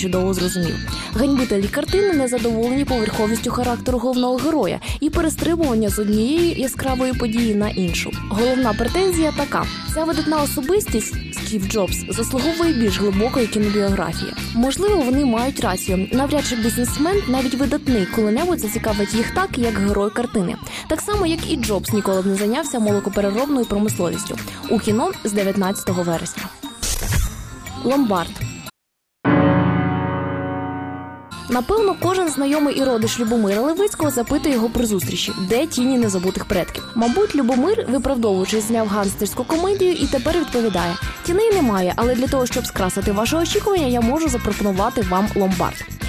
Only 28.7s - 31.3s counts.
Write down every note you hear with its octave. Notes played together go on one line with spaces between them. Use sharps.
F#2 B2 D3 F3 C#4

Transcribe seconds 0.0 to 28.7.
чудово зрозумів. Ганьбителі картини незадоволені поверховістю характеру головного героя і перестрибування з однієї яскравої події на іншу. Головна претензія така: ця видатна особистість Стів Джобс заслуговує більш глибокої кінобіографії. Можливо, вони мають рацію. Навряд чи бізнесмен, навіть видатний, коли-небудь зацікавить їх так, як герой картини, так само як і Джобс ніколи б не зайнявся молокопереробною промисловістю у кіно з 19 вересня. Ломбард